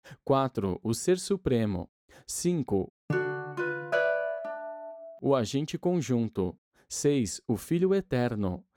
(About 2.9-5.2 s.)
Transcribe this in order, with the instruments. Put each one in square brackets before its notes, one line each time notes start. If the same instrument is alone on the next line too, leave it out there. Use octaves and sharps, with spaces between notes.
[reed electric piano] D3 [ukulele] D4 F#4
[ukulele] F4 B4
[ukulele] B4 C#5 D5 [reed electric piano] E5
[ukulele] D4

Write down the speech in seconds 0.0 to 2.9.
4. O Ser Supremo. 5.